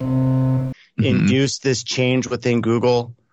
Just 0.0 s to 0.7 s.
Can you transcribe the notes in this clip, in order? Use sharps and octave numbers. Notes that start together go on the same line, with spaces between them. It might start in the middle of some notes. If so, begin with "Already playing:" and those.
C3